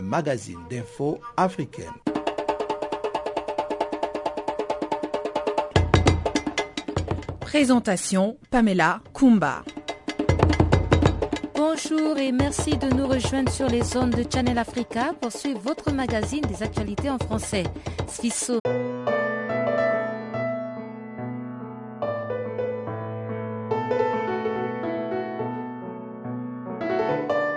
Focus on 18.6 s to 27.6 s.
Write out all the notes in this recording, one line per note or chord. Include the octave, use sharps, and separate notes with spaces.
B2 B4
A3 D5
B2 E5
D5
E5
A3
B2 E5
A3
B2
A3
A2 D5
B4
A3
B4
A2
A3
B2 A4
B4
A4
A3
F#4
A4
B2 F#4
E4
A3
F#4
B2 A4
F#3 A3
B2
F#3 A3
E4
F#4
A4
D3 B4
D5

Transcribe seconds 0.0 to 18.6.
magazine d'infos africaine. Présentation Pamela Kumba. Bonjour et merci de nous rejoindre sur les zones de Channel Africa pour suivre votre magazine des actualités en français. Sfisso